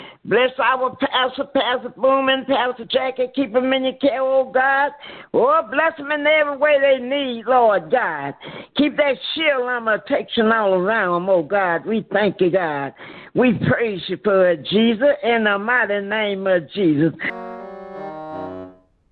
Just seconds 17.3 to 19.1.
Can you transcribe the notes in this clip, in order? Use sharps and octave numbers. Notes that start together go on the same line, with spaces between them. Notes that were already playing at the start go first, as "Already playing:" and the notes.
Already playing: F#3 A#3
G3
D#3
F#2